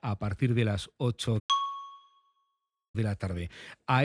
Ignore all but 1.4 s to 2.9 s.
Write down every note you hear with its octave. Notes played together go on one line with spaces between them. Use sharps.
C#6